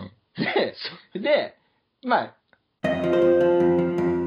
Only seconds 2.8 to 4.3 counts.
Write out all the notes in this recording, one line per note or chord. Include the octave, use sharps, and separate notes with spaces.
F2 D#5
F3
C5
F2
F3
F2
F3
F2